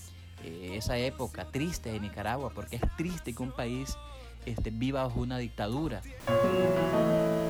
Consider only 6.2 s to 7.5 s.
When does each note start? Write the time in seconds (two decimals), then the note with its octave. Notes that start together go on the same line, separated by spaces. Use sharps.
6.27 A#2 C#5
6.44 F#3
6.61 E3
6.76 E3
6.93 A3 D#5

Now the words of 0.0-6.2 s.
eh, esa época triste de Nicaragua, porque es triste que un país este, viva bajo una dictadura